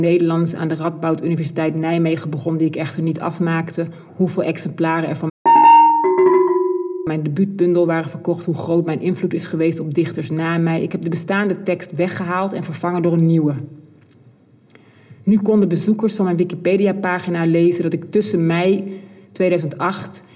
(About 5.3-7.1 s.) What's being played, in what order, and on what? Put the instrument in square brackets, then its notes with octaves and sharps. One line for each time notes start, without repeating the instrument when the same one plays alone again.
[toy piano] E4
D#4
E4
F#4
F#4
F4
F#4
F4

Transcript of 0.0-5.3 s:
Nederlands aan de Radboud Universiteit Nijmegen begon, die ik echter niet afmaakte. Hoeveel exemplaren er van